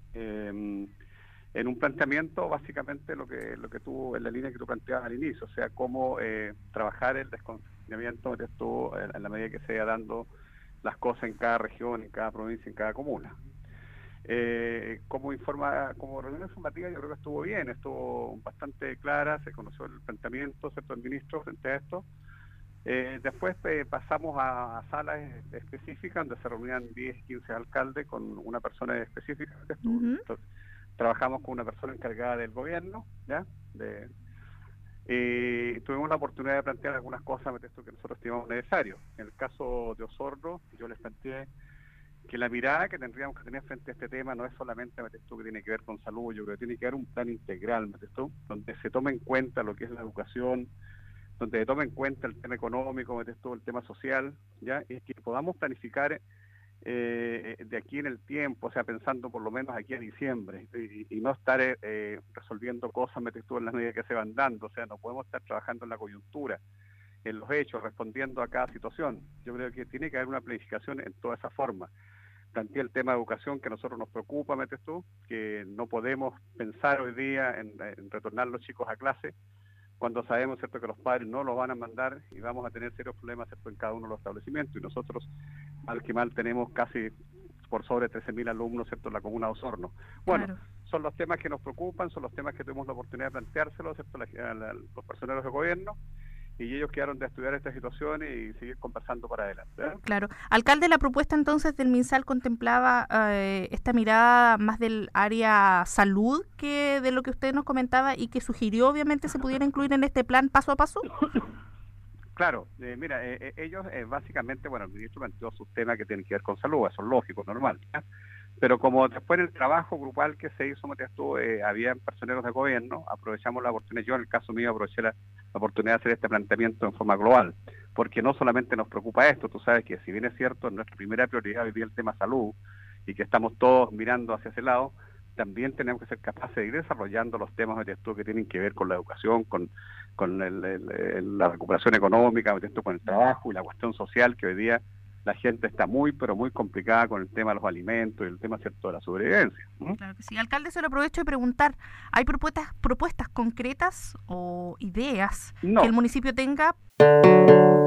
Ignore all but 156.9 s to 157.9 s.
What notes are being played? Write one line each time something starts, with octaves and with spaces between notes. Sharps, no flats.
D3
F#3
D3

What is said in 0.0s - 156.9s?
em, en un planteamiento básicamente lo que lo que tuvo en la línea que tú planteabas al inicio, o sea, cómo eh, trabajar el desconfinamiento de esto en, la medida que se vaya dando las cosas en cada región, en cada provincia, en cada comuna. Eh, como informa, como reunión informativa yo creo que estuvo bien, estuvo bastante clara, se conoció el planteamiento ¿cierto? del ministro frente a esto. Eh, después eh, pasamos a, salas específicas donde se reunían 10, 15 alcaldes con una persona específica. trabajamos con una persona encargada del gobierno, ¿ya? De, eh, tuvimos la oportunidad de plantear algunas cosas que nosotros estimamos necesario. En el caso de Osorno, yo les planteé que la mirada que tendríamos que tener frente a este tema no es solamente esto que tiene que ver con salud, yo creo que tiene que haber un plan integral, donde se tome en cuenta lo que es la educación, donde se tome en cuenta el tema económico, el tema social, ya y que podamos planificar eh, de aquí en el tiempo, o sea, pensando por lo menos aquí a diciembre, y, no estar eh, resolviendo cosas en las medidas que se van dando, o sea, no podemos estar trabajando en la coyuntura, en los hechos, respondiendo a cada situación. Yo creo que tiene que haber una planificación en toda esa forma. Planteé el tema de educación que a nosotros nos preocupa, metes tú, que no podemos pensar hoy día en, en retornar los chicos a clase, cuando sabemos cierto que los padres no los van a mandar y vamos a tener serios problemas ¿cierto? en cada uno de los establecimientos y nosotros mal que mal tenemos casi por sobre 13.000 alumnos ¿cierto? en la comuna de Osorno. Bueno, son los temas que nos preocupan, son los temas que tuvimos la oportunidad de planteárselos ¿cierto? los personeros de gobierno y ellos quedaron de estudiar esta situación y seguir conversando para adelante. ¿eh? Claro. Alcalde, la propuesta entonces del MinSal contemplaba eh, esta mirada más del área salud que de lo que usted nos comentaba y que sugirió obviamente se pudiera incluir en este plan paso a paso. Claro, eh, mira, ellos básicamente, bueno, el ministro planteó sus temas que tienen que ver con salud, eso es lógico, normal. Pero como después del trabajo grupal que se hizo, tú, había personeros de gobierno, aprovechamos la oportunidad, yo en el caso mío aproveché la la oportunidad de hacer este planteamiento en forma global, porque no solamente nos preocupa esto, tú sabes que si bien es cierto, nuestra primera prioridad hoy el tema salud, y que estamos todos mirando hacia ese lado, también tenemos que ser capaces de ir desarrollando los temas de que tienen que ver con la educación, con, con la recuperación económica, con el trabajo y la cuestión social que hoy día la gente está muy, pero muy complicada con el tema de los alimentos y el tema, ¿cierto?, de la sobrevivencia. Claro que sí. Alcalde, se lo aprovecho de preguntar, ¿hay propuestas, propuestas concretas o ideas que el municipio tenga